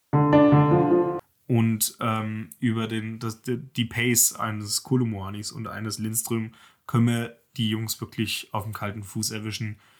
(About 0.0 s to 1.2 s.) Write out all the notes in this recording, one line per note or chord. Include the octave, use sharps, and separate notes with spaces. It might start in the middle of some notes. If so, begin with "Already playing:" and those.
D3
D4
D3
F3
F3